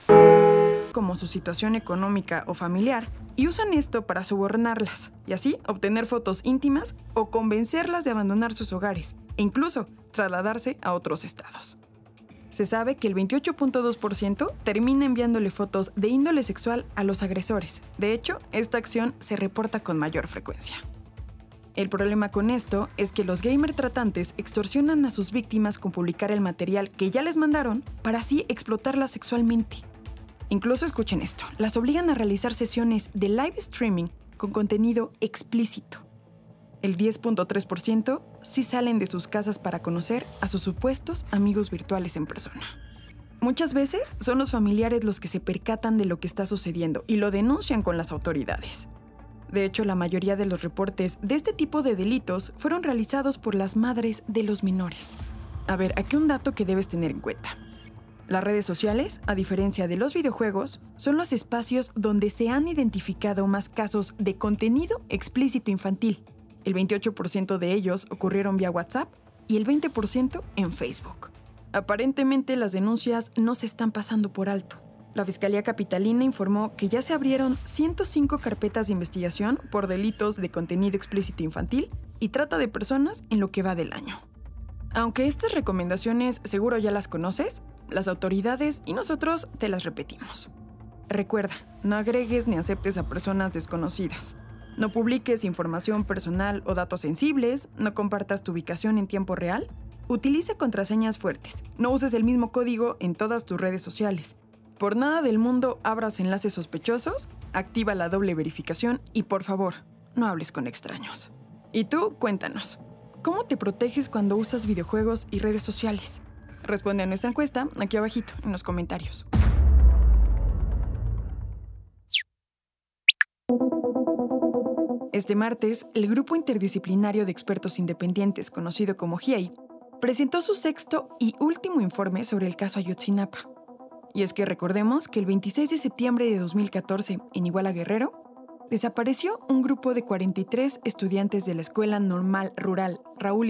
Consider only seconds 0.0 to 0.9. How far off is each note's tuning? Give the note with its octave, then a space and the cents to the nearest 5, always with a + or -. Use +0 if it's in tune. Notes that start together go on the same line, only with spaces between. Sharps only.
E3 +0 G#3 +0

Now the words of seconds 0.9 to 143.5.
como su situación económica o familiar y usan esto para sobornarlas y así obtener fotos íntimas o convencerlas de abandonar sus hogares e incluso trasladarse a otros estados se sabe que el 28.2% termina enviándole fotos de índole sexual a los agresores. De hecho, esta acción se reporta con mayor frecuencia. El problema con esto es que los gamer tratantes extorsionan a sus víctimas con publicar el material que ya les mandaron para así explotarlas sexualmente. Incluso escuchen esto, las obligan a realizar sesiones de live streaming con contenido explícito. El 10.3% sí salen de sus casas para conocer a sus supuestos amigos virtuales en persona. Muchas veces son los familiares los que se percatan de lo que está sucediendo y lo denuncian con las autoridades. De hecho, la mayoría de los reportes de este tipo de delitos fueron realizados por las madres de los menores. A ver, aquí un dato que debes tener en cuenta. Las redes sociales, a diferencia de los videojuegos, son los espacios donde se han identificado más casos de contenido explícito infantil, el 28% de ellos ocurrieron vía WhatsApp y el 20% en Facebook. Aparentemente las denuncias no se están pasando por alto. La Fiscalía Capitalina informó que ya se abrieron 105 carpetas de investigación por delitos de contenido explícito infantil y trata de personas en lo que va del año. Aunque estas recomendaciones seguro ya las conoces, las autoridades y nosotros te las repetimos. Recuerda, no agregues ni aceptes a personas desconocidas. No publiques información personal o datos sensibles, no compartas tu ubicación en tiempo real, utiliza contraseñas fuertes, no uses el mismo código en todas tus redes sociales. Por nada del mundo abras enlaces sospechosos, activa la doble verificación y por favor, no hables con extraños. Y tú, cuéntanos, ¿cómo te proteges cuando usas videojuegos y redes sociales? Responde a nuestra encuesta aquí abajito en los comentarios. Este martes, el Grupo Interdisciplinario de Expertos Independientes, conocido como GIEI, presentó su sexto y último informe sobre el caso Ayotzinapa. Y es que recordemos que el 26 de septiembre de 2014, en Iguala Guerrero, desapareció un grupo de 43 estudiantes de la Escuela Normal Rural Raúl